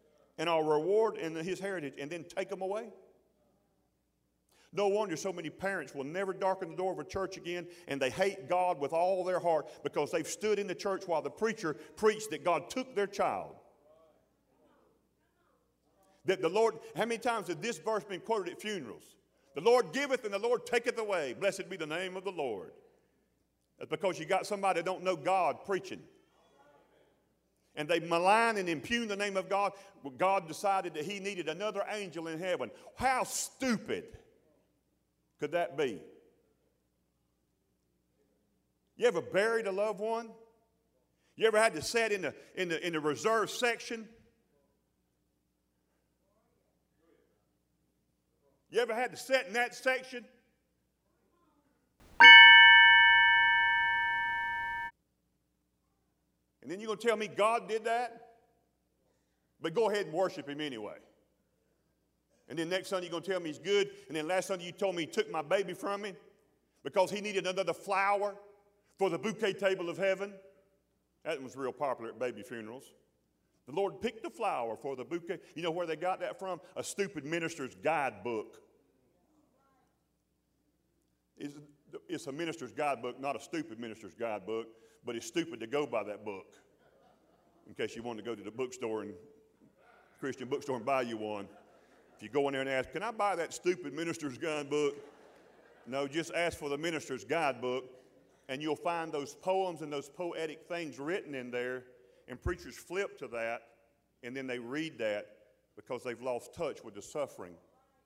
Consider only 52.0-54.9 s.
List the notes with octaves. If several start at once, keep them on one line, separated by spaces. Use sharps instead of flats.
A#5 G6 A6 C#7 F#7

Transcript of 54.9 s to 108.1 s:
And then you're going to tell me God did that? But go ahead and worship Him anyway. And then next Sunday you're going to tell me He's good. And then last Sunday you told me He took my baby from me because He needed another flower for the bouquet table of heaven. That was real popular at baby funerals. The Lord picked the flower for the bouquet. You know where they got that from? A stupid minister's guidebook. It's, it's a minister's guidebook, not a stupid minister's guidebook, but it's stupid to go by that book. In case you want to go to the bookstore and Christian bookstore and buy you one. If you go in there and ask, Can I buy that stupid minister's guidebook? No, just ask for the minister's guidebook, and you'll find those poems and those poetic things written in there. And preachers flip to that, and then they read that because they've lost touch with the suffering